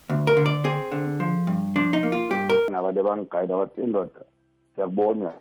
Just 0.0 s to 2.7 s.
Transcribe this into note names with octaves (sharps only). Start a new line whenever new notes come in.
D2
A#4
D3
D5
C4 G#4
D3
F3
G2
F3 D4
D#4
A#3
F4
G2 G4
A#4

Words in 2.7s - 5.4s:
nabantu abangigayida bathi indoda siyakubona